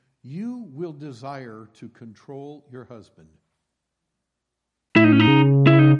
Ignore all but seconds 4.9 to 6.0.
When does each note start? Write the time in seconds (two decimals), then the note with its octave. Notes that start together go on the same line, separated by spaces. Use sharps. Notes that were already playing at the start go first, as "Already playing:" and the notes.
4.96 A2 E4
5.04 D#4
5.12 C#4
5.20 D#4
5.28 C#3
5.67 E4
5.79 D#4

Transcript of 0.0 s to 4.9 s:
You will desire to control your husband.